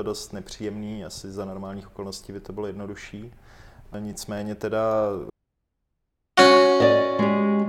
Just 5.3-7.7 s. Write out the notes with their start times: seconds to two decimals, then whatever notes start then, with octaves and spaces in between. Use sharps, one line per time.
6.38 C#4 F#4
6.80 D5 D#5
7.19 G#3 G4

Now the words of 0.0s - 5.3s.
dost nepříjemný, asi za normálních okolností by to bylo jednodušší. Nicméně teda